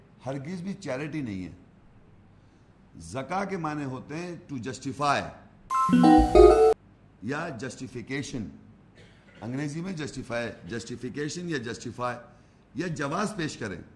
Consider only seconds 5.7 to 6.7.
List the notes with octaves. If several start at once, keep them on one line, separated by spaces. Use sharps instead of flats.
C6 E6
F3 B3
D#4 B4 F#5 G5
A1
F4 F#4 G#4 D#5 F5 D#6
A4 F#5 E6